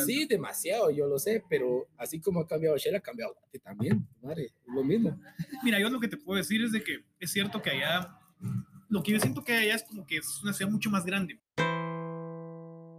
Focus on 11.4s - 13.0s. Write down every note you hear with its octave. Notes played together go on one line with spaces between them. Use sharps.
E3 C5